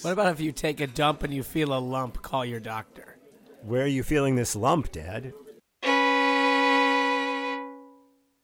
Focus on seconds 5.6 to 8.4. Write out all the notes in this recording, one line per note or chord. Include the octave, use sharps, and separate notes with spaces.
C#4 B4